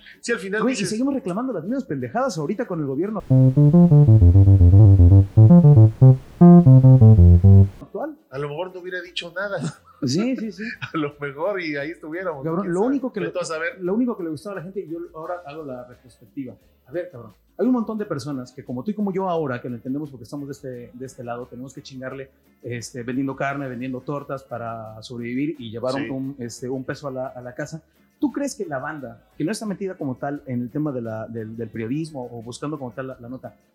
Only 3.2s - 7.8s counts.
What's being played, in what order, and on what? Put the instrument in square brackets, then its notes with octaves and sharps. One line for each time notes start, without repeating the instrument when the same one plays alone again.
[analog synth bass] C3
D3
F3
D3
A2
F2
G2
G2
F2
G2
A2
G2
F2
G2
A2
F3
D3
A2
C3
F3
C3
C3
A2
F2
G2